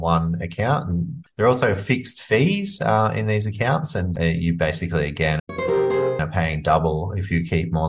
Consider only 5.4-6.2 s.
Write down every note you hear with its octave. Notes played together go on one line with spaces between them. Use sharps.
C#5
C5
C3 G4 A#4
C3 G#4 C5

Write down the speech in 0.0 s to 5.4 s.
one account. And there are also fixed fees uh, in these accounts, and uh, you basically again